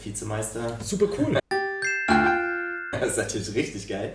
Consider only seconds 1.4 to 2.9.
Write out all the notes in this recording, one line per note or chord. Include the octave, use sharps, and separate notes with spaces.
G4 A6
G6 C7 E7
D2 F4 G5 F6 F#6
F4 G5